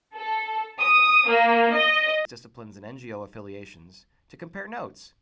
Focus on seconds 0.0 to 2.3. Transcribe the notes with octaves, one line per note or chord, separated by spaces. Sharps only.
A4
D#6
A#3
D#5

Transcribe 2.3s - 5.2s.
disciplines, and NGO affiliations to compare notes,